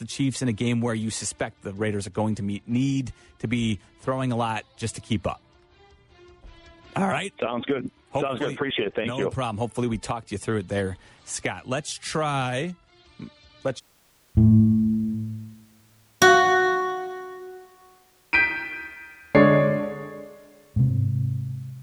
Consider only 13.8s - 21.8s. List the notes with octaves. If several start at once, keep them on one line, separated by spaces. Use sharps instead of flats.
A2
F#4
G6 B6 D7 D#7
D3 G#3 C#5 D5 C7
G#2 C3